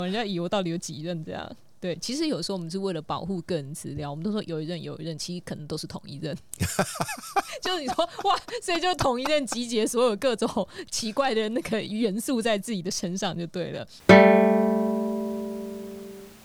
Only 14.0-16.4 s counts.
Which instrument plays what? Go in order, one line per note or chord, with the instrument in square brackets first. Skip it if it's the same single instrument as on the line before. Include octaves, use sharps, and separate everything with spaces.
[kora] G3 A3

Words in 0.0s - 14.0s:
人家以为我到底有几任这样？对，其实有时候我们是为了保护个人资料，我们都说有一任有一任，其实可能都是同一任。就是你说哇，所以就同一任集结所有各种奇怪的那个元素在自己的身上就对了。